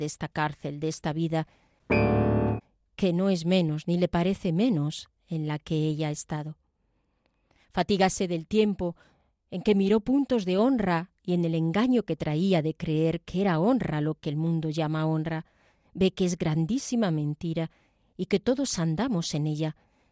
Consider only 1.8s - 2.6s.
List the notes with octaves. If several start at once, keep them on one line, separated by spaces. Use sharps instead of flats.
D1 G#2 A3 D4 D7 D#7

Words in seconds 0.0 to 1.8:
esta cárcel, de esta vida,